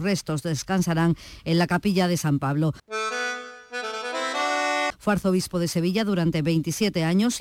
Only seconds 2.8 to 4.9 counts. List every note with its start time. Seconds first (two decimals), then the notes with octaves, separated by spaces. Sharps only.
2.91 A3
3.11 B3
3.72 B3
3.83 A3
3.93 A3
4.03 B3
4.13 C4 E4
4.34 D4 F#4